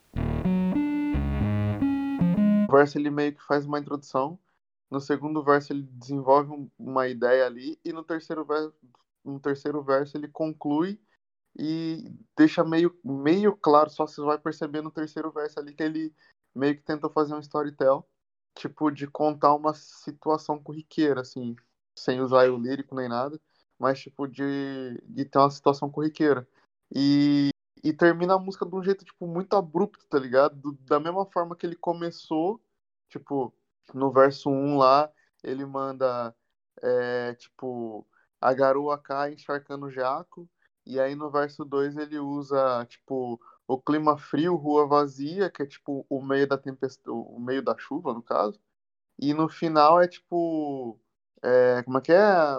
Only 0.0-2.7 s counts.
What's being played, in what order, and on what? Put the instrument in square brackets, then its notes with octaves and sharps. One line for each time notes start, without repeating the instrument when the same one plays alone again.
[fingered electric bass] D#1
F#3
D4
C#2
G#2
C#4
F3
G#3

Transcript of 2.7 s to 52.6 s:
verso ele meio que faz uma introdução, no segundo verso ele desenvolve um, uma ideia ali e no terceiro verso, no terceiro verso ele conclui e deixa meio, meio claro, só você vai perceber no terceiro verso ali que ele meio que tenta fazer um storytell, tipo de contar uma situação corriqueira, assim, sem usar o lírico nem nada, mas tipo de, de ter uma situação corriqueira. E, e termina a música de um jeito, tipo, muito abrupto, tá ligado? Do, da mesma forma que ele começou, tipo, no verso 1 lá, ele manda, é, tipo, a garoa cai encharcando o jaco, e aí no verso 2 ele usa, tipo, o clima frio, rua vazia, que é, tipo, o meio da tempestade, o meio da chuva, no caso, e no final é, tipo, é, como é que é?